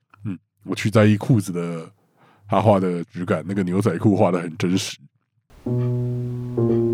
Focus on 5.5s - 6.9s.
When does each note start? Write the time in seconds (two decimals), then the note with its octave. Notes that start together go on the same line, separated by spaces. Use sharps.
5.66 B2
6.57 A#2
6.69 A#2